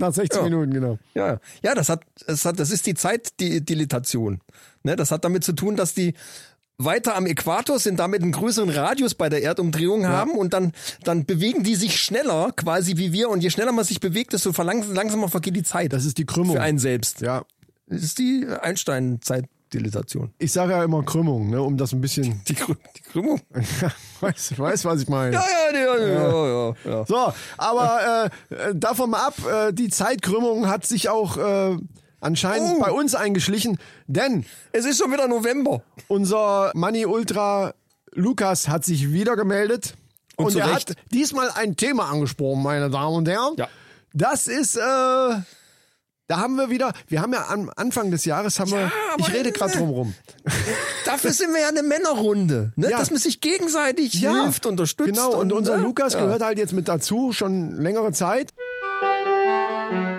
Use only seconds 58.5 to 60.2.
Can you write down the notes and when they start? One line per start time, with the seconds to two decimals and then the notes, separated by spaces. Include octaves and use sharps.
58.59 B4
58.81 G4
59.02 G4
59.24 G4
59.45 A3
59.68 A3
59.89 F#3